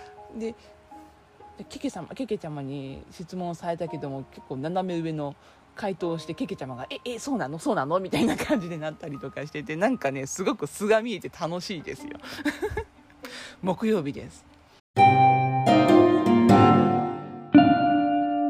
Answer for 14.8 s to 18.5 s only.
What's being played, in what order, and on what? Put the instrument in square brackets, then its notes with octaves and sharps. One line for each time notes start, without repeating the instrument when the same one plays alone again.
[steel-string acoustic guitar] C3 G5
D#4 C5 D5 E5 F5
F4
A#3
D3 G3 A#3 C4 F4
[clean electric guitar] D4 F5